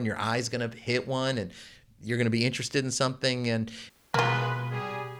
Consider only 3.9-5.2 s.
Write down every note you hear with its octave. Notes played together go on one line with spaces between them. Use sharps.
B2 G#3 A#3 F4 B4
G3 G#4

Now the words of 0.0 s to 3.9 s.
and your eye's gonna hit one, and you're going to be interested in something and